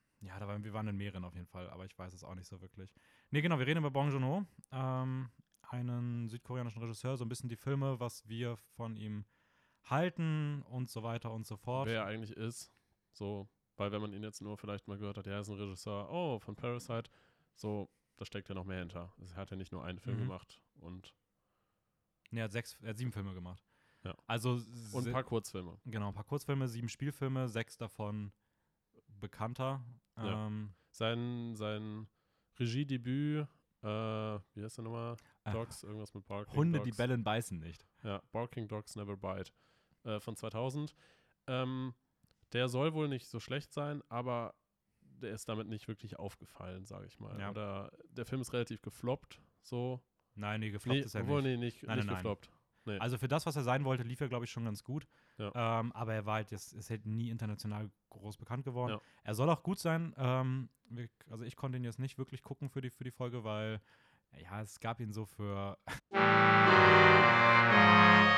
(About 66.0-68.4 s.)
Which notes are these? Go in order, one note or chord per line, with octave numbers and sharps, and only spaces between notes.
A2 E3 G3
G2 D#3 F#3 C5 D5
A#2 F#3
G#2 F3 C#5 D#5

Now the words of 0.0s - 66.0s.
ja, da waren, wir waren in mehreren auf jeden Fall, aber ich weiß es auch nicht so wirklich. Nee, genau, wir reden über Bong Joon-ho, ähm, einen südkoreanischen Regisseur, so ein bisschen die Filme, was wir von ihm halten und so weiter und so fort. Wer er eigentlich ist. So, weil wenn man ihn jetzt nur vielleicht mal gehört hat, er ist ein Regisseur, oh, von Parasite, so, da steckt ja noch mehr hinter. Er hat ja nicht nur einen Film Mhm. gemacht und, Nee, er hat, sechs, er hat sieben Filme gemacht. Ja. Also, und ein paar Kurzfilme. genau, ein paar Kurzfilme, sieben Spielfilme, sechs davon bekannter. Ja. Ähm, Sein, sein Regiedebüt, äh, wie heißt der nochmal? äh, Dogs, irgendwas mit Barking Hunde, Dogs. die bellen, beißen nicht. Ja, Barking Dogs Never Bite äh, von 2000. Ähm, der soll wohl nicht so schlecht sein, aber der ist damit nicht wirklich aufgefallen, sage ich mal. Ja. Oder der Film ist relativ gefloppt, so. Nein, nee, gefloppt Nee, ist er obwohl, nicht. nee, nicht, Nein, nicht nein, nein. gefloppt. Nee. Also für das, was er sein wollte, lief er, glaube ich, schon ganz gut. Ja. Ähm, aber er war halt jetzt, ist halt nie international groß bekannt geworden. Ja. Er soll auch gut sein. Ähm, also ich konnte ihn jetzt nicht wirklich gucken für die, für die Folge, weil ja, es gab ihn so für